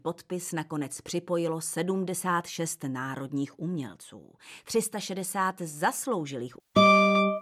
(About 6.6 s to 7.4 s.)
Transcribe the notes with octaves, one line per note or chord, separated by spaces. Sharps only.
G3 D#5 D6